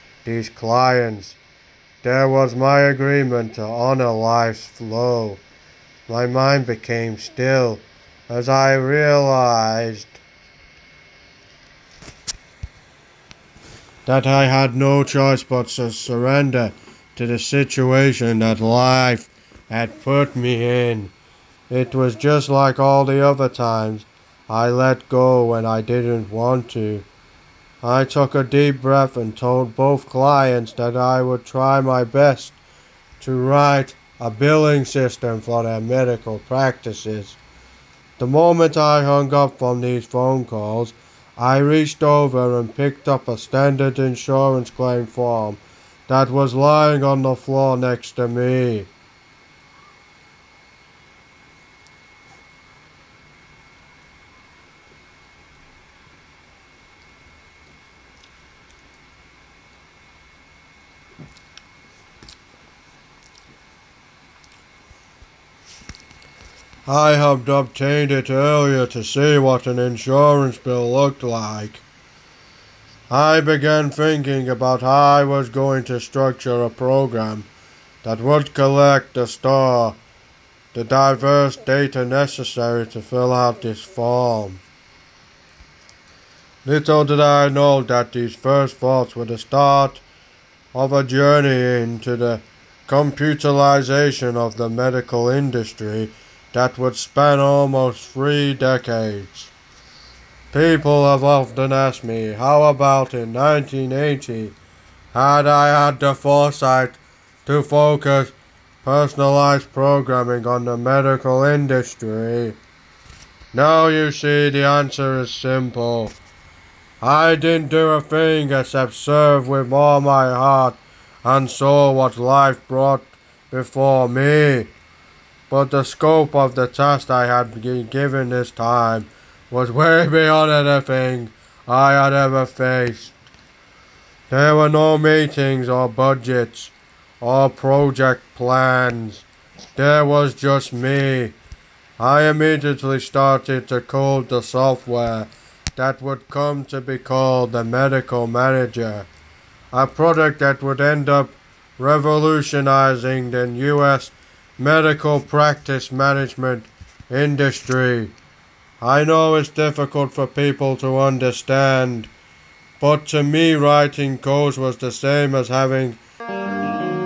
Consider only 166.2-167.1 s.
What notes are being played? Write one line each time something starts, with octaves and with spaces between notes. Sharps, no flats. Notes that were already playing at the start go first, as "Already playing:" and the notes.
Already playing: A#3
G3
G2
D#3
F#3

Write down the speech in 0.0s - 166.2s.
these clients, there was my agreement to honor life's flow. My mind became still as I realized that I had no choice but to surrender to the situation that life had put me in. It was just like all the other times I let go when I didn't want to. I took a deep breath and told both clients that I would try my best to write a billing system for their medical practices. The moment I hung up from these phone calls, I reached over and picked up a standard insurance claim form that was lying on the floor next to me. I had obtained it earlier to see what an insurance bill looked like. I began thinking about how I was going to structure a program that would collect the store the diverse data necessary to fill out this form. Little did I know that these first thoughts were the start of a journey into the computerization of the medical industry that would span almost three decades. People have often asked me, how about in 1980 had I had the foresight to focus personalized programming on the medical industry? Now you see the answer is simple. I didn't do a thing except serve with all my heart and saw what life brought before me but the scope of the task I had been given this time was way beyond anything I had ever faced. There were no meetings or budgets or project plans. There was just me. I immediately started to code the software that would come to be called the Medical Manager, a product that would end up revolutionizing the US medical practice management industry. I know it's difficult for people to understand, but to me, writing codes was the same as having